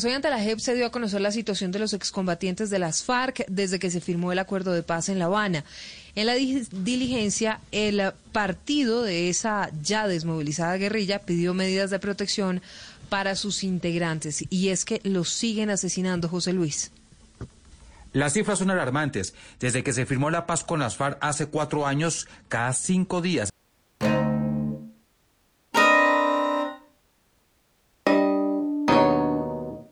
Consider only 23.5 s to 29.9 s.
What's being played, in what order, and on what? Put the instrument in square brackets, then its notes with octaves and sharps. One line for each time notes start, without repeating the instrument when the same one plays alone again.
[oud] D2 C4 D#4
[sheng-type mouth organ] C4 D4 A#5 [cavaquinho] A#4 B4 D#5
[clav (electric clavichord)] G3 [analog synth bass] D4 [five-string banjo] D#5
[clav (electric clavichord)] D#2 B2 F#3 [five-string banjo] D#4 C#5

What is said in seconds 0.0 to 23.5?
Hoy ante la JEP se dio a conocer la situación de los excombatientes de las FARC desde que se firmó el acuerdo de paz en La Habana. En la diligencia, el partido de esa ya desmovilizada guerrilla pidió medidas de protección para sus integrantes y es que los siguen asesinando, José Luis. Las cifras son alarmantes. Desde que se firmó la paz con las FARC hace cuatro años, cada cinco días